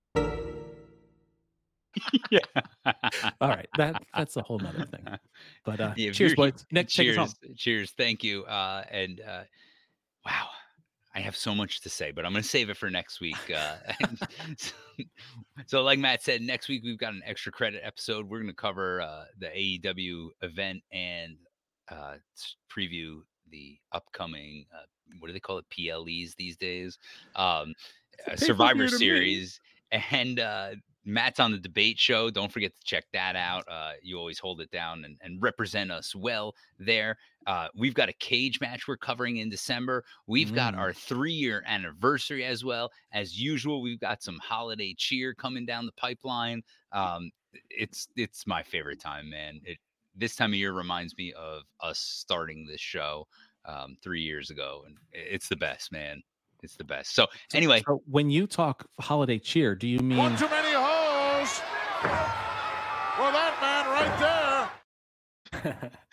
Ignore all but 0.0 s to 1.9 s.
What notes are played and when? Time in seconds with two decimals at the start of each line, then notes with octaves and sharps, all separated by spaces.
0.15 A1 D2 D3 A#4 E6 B6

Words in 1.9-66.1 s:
yeah. All right, that that's a whole nother thing. But uh, Yeah, cheers, boys. Nick, cheers, cheers. Thank you. Uh, and uh, wow, I have so much to say, but I'm going to save it for next week. Uh, so, so, like Matt said, next week we've got an extra credit episode. We're going to cover uh, the AEW event and uh, preview the upcoming. Uh, what do they call it? PLEs these days. Um, uh, Survivor. Series and uh, Matt's on the debate show. Don't forget to check that out. Uh, you always hold it down and, and represent us well there. Uh, we've got a cage match we're covering in December. We've got Mm. our three year anniversary as well. As usual, we've got some holiday cheer coming down the pipeline. Um, it's it's my favorite time, man. It this time of year reminds me of us starting this show um, three years ago, and it's the best, man. It's the best. So anyway, So when you talk holiday cheer, do you mean One too many hoes. Well, that man right there.